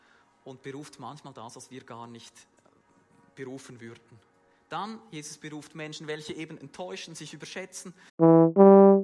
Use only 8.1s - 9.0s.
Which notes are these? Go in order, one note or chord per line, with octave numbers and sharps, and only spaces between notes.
E3
G3